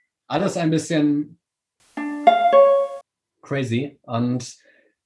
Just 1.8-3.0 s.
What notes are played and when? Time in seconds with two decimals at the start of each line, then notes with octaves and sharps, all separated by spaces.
1.97 D4
2.27 F5
2.52 C#5